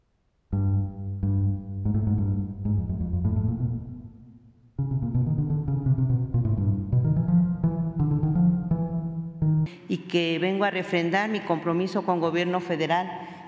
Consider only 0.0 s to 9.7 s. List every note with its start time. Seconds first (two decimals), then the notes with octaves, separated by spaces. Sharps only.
0.53 G2
1.23 G2
1.85 G#2
1.94 A2
2.07 G#2
2.18 G2
2.65 G#2
2.78 F2
2.89 F#2
3.01 F2
3.13 F2
3.25 A2
3.36 A2
3.48 A#2
3.60 B2
4.79 C#3
4.91 C3
5.02 A#2
5.14 B2
5.26 D#3
5.38 D3
5.50 D3
5.68 C#3
5.86 C3
5.98 C3
6.10 B2
6.34 A#2
6.45 A2
6.57 G2
6.92 B2
7.05 D#3
7.16 E3
7.28 F3
7.64 E3
8.00 D3
8.11 D3
8.23 D#3
8.35 F3
8.71 E3
9.42 D#3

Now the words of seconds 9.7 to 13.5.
y que vengo a refrendar mi compromiso con gobierno federal